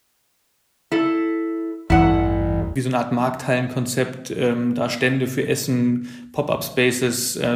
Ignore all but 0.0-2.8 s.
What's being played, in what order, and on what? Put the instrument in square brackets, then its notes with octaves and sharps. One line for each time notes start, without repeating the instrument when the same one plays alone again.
[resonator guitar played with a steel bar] E4 A4
[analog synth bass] A1 [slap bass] E2 G2 A3 [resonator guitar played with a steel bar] E4 F#5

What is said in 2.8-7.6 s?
wie so eine Art Markthallenkonzept, ähm, da Stände für Essen, Pop-up-Spaces, äh,